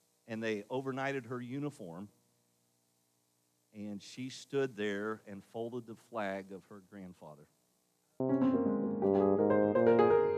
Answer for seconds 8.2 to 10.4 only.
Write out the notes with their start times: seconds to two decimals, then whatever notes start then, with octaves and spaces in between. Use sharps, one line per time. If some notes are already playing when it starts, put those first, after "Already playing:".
Already playing: C3
8.29 C#4
8.42 C4
8.54 A#3
8.66 G#3
8.84 A#3
9.02 G2 G4
9.15 G4
9.20 G#4
9.38 G#2 A#4
9.50 C5
9.74 A#2 C5
9.87 A#4
9.99 G#4
10.10 A#4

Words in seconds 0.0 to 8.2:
and they overnighted her uniform. And she stood there and folded the flag of her grandfather.